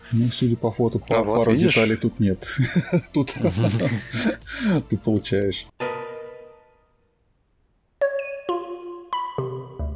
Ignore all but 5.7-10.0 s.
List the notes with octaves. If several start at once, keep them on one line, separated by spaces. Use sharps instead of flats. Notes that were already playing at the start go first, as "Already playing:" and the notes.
A#4 B4 D#5 A5
C#5
D#7
F4
B5
C3
D2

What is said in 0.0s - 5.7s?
Ну, судя по фото, а пару вот, деталей тут нет. Тут ты получаешь.